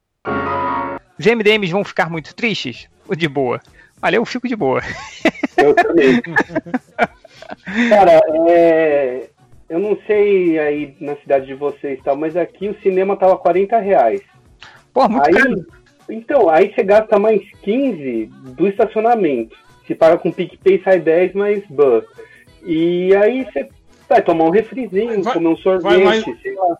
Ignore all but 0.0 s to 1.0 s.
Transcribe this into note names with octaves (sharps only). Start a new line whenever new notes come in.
F#1 F2 C#3 G#3 C#6 F6
B5 D#6
A#5 C#6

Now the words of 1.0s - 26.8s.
os MDMs vão ficar muito tristes? Ou de boa? Olha, eu fico de boa. Eu também. Cara, é, eu não sei aí na cidade de vocês e tal, mas aqui o cinema tava 40 reais. Pô, muito Aí, caro. Então, aí você gasta mais 15 do estacionamento. Se paga com PicPay sai 10 mais ban. E aí você Vai tomar um refrizinho, Vai- comer um sorvete, vai mais- sei lá.